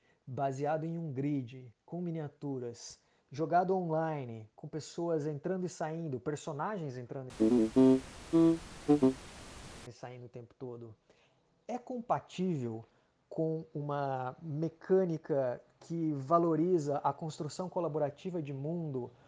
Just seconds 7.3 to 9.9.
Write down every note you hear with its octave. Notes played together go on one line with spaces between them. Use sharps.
A2
B2
A2
C3
E3
D3
C3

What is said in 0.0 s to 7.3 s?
baseado em um grid, com miniaturas, jogado online, com pessoas entrando e saindo, personagens entrando